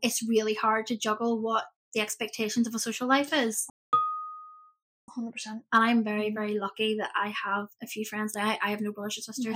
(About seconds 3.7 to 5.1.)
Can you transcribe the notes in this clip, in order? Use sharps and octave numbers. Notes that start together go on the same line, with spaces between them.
D#6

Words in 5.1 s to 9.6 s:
hundred percent. And I'm very, very lucky that I have a few friends. I, I have no brothers or sisters.